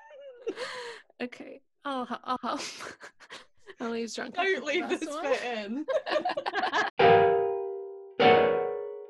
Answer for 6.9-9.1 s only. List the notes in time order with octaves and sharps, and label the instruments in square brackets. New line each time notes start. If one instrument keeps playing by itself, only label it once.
[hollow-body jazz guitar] G4 A#4 B4 F5 G5
G#4 A#4 B4 C#5 D5 F#5